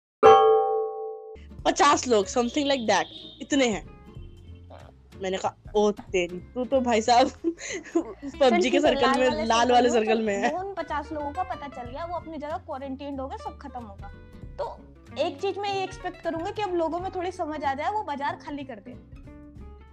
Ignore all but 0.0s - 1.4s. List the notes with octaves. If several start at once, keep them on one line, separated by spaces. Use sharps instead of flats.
A4 B4 D5 G5 C#6